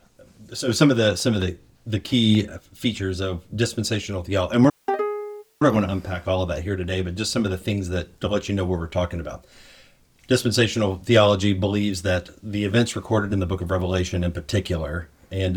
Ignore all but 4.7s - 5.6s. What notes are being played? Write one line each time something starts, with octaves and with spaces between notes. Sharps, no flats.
G4
D#5
G#4